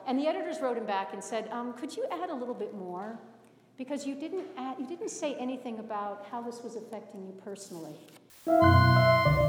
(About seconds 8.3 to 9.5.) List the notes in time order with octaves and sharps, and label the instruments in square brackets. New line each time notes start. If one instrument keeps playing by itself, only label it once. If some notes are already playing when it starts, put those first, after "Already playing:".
[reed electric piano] E4 E5 F5
[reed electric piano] F#2 B2 F#6 [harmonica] C6
[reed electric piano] E5
C2 D3 D5